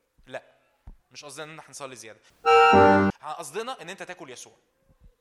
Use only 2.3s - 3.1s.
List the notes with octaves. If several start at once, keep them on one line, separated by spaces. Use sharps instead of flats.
A#4 G5 E6 F6
G2 D4